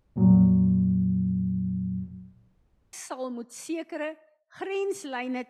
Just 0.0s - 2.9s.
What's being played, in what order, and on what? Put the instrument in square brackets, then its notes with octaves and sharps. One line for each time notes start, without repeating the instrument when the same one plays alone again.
[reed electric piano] F2 A#2 F#3